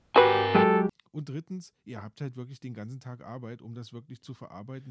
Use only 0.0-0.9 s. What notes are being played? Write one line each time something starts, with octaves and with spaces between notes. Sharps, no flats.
F#4 G4 A#4 B4 G#5
F#3 G#3 G4 A4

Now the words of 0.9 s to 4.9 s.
und drittens, ihr habt halt wirklich den ganzen Tag Arbeit, um das wirklich zu verarbeiten,